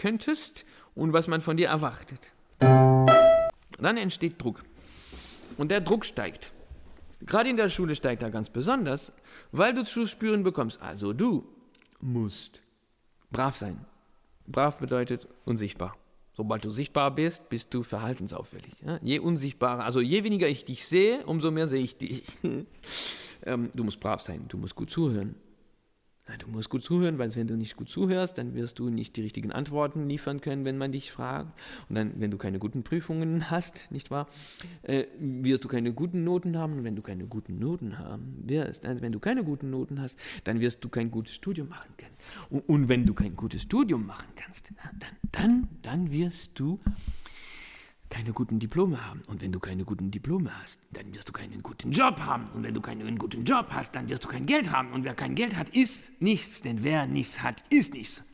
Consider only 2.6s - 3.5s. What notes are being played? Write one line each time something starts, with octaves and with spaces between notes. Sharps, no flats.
C3
E5